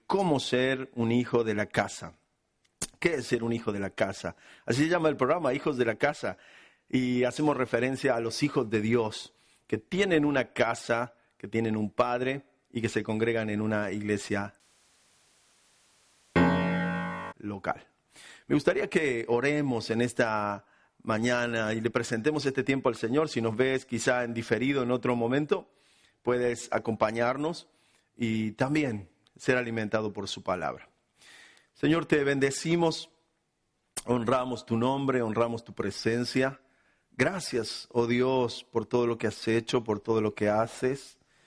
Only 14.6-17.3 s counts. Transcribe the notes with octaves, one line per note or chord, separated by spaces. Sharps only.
F#1 F2 F3 G#5 A#6